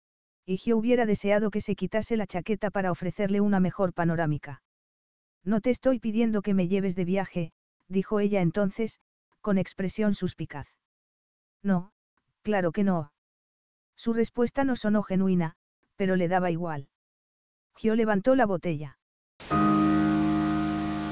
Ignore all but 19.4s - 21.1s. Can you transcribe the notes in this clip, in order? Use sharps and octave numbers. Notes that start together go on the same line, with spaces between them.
D#2 D#3 G#3 D#6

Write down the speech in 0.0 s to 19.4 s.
Y Gio hubiera deseado que se quitase la chaqueta para ofrecerle una mejor panorámica. No te estoy pidiendo que me lleves de viaje, dijo ella entonces, con expresión suspicaz. No, claro que no. Su respuesta no sonó genuina, pero le daba igual. Gio levantó la botella.